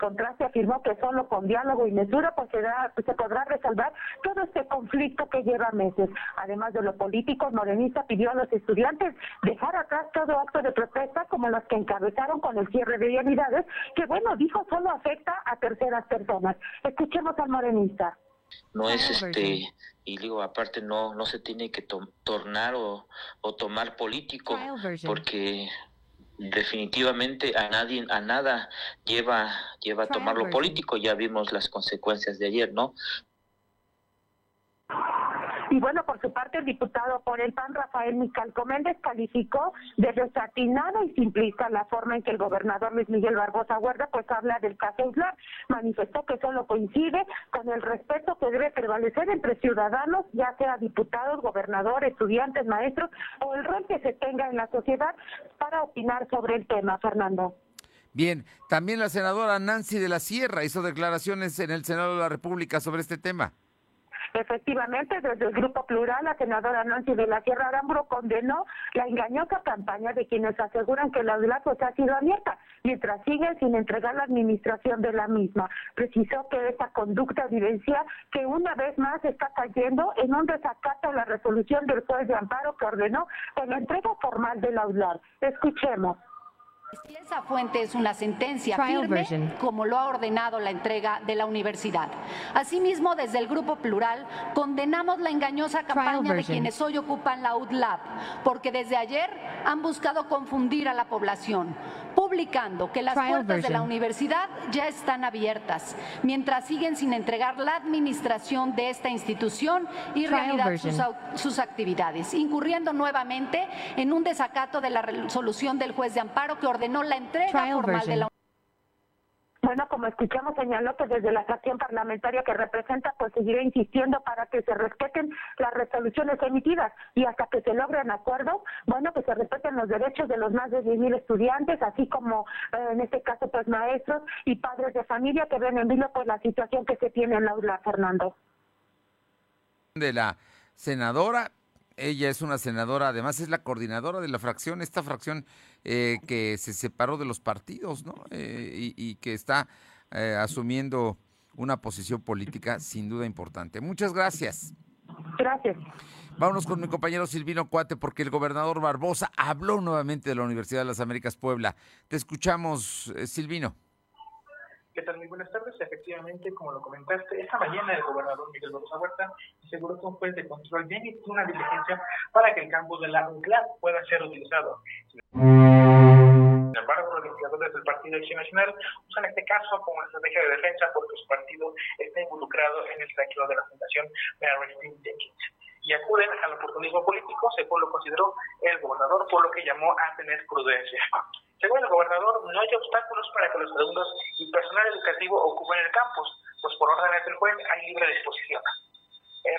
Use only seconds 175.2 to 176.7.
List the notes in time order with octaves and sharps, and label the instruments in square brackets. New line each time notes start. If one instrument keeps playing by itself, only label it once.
[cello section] C3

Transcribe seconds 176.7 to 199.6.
embargo, los legisladores del Partido Acción Nacional usan este caso como estrategia de defensa porque su partido está involucrado en el saqueo de la Fundación Mary Jenkins y acuden al oportunismo político, según lo consideró el gobernador, por lo que llamó a tener prudencia. Según el gobernador, no hay obstáculos para que los alumnos y personal educativo ocupen el campus, pues por órdenes del juez hay libre disposición. Eh,